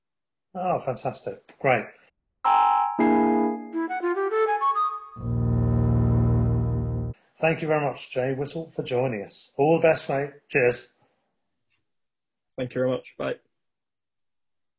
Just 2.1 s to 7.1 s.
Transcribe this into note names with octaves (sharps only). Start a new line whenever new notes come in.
G5 G#5 A#5 C6 E6
A#3 D4 E4 G#4 G#5 C7
E4
F#5
F4
G4
A4
G#5
C#6
D#6
A#1 D#2